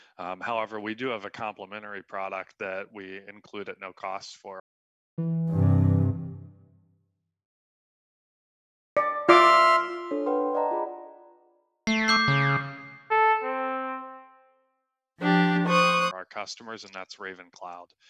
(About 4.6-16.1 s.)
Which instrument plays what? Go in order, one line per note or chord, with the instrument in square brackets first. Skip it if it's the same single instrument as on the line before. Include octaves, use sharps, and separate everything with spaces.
[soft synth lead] E3
[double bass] G2 C3
[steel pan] D5
[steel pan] F4 D5 D6 [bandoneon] E5 C6 F6
[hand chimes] D4 A4 C5 C#5
B4 F#5 G5 C6
D5 D#5 F#5 A5 A#5
F4 G#4 B5
[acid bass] A3 [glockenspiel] C7
[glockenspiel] D6 G6 C7
[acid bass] C#3
[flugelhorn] A4
C4
[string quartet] F3 D4 G4
C5 C#6 D#6 F#6